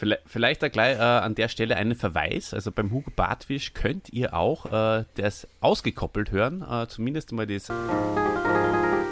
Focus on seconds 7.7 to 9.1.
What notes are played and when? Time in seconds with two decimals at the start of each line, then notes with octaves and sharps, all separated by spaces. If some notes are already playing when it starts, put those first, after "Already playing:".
Already playing: A#2 F4 G4
7.88 G#2 F3
8.17 G#4
8.26 G4
8.36 F4
8.45 G#2 F3 A#4
8.55 G#4
8.64 F4
8.73 G#4
8.83 A#4
8.93 G4